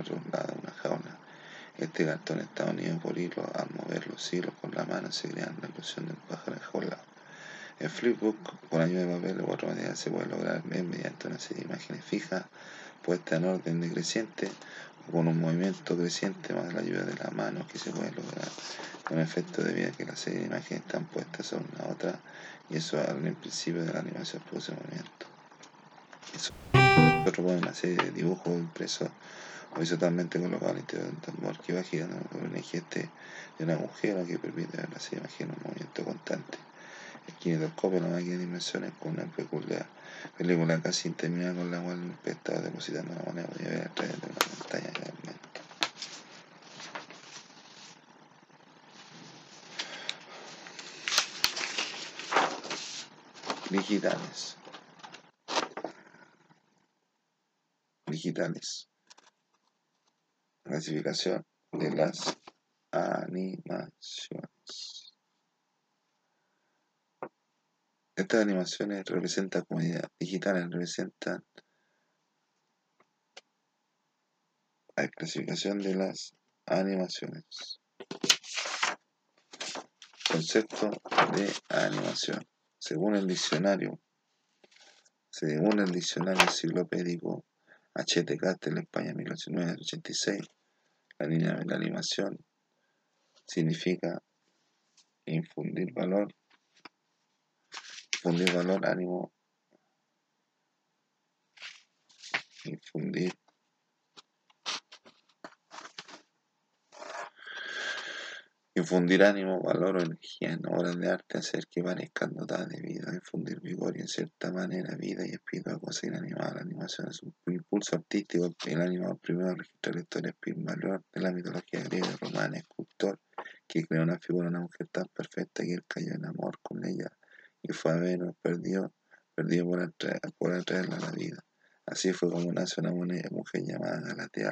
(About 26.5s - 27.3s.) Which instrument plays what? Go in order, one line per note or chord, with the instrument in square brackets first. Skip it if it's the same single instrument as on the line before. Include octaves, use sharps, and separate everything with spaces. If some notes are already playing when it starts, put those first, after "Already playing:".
[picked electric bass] C3 [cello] G4
[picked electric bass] D#3 B3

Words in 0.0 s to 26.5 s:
otro lado una jaula. Este cartón estaba unido por hilo, al mover los hilos con la mano se crea la ilusión del pájaro enjaulado. El flipbook, con ayuda de papel u otro material, se puede lograr mediante una serie de imágenes fijas puestas en orden decreciente o con un movimiento creciente más la ayuda de la mano que se puede lograr con efecto debido a que la serie de imágenes están puestas sobre una otra y eso al principio de la animación produce movimiento. Es